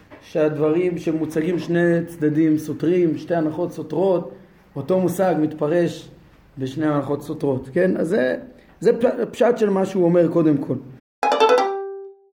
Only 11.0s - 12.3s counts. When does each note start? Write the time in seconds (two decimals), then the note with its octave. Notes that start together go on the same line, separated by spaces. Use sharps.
11.23 G#5
11.32 D5
11.40 A4
11.49 B4
11.58 G4